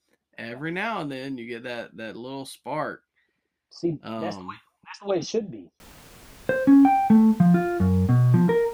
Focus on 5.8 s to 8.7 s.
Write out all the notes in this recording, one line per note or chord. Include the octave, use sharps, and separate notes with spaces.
C5
C#4
G5
A3
F3
F4
F#2
B2
F3
A#4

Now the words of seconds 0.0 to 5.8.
every now and then you get that that little spark. See, that's the Um, way that's the way it should be.